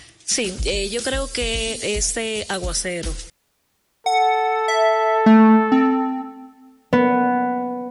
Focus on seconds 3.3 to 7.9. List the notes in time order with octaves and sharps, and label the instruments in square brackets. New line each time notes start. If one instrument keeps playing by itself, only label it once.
[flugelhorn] A4 [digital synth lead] F#5
[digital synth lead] E5
A3
C4
[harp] B3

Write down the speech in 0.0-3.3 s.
Sí, eh, yo creo que ese aguacero,